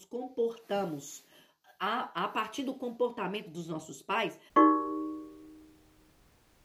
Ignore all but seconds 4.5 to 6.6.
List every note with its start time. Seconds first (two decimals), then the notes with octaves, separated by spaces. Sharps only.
4.56 D#4 F#4 G4 A#4 D5 C#6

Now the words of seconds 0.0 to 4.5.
comportamos a, a, partir do comportamento dos nossos pais